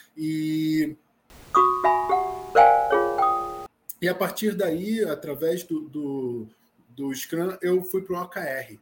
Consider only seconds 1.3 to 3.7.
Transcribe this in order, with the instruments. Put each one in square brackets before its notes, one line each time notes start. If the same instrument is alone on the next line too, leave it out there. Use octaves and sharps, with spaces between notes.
[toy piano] F#4 C#6 D#6
F#4 E5 G#5 B5
G4 F#5
A#4 C5 D5 F5 G5 G#5
F4 G#4 C#5
G5 D#6